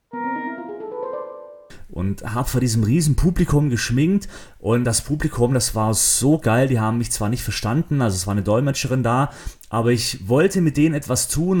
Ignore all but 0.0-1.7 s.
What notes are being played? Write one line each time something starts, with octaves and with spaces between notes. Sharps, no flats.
B3 A#4
C4
D#4
E4
F4
G#4
A4
B4
C5
D5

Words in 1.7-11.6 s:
und habe vor diesem riesen Publikum geschminkt und das Publikum, das war so geil, die haben mich zwar nicht verstanden, also es war eine Dolmetscherin da, aber ich wollte mit denen etwas tun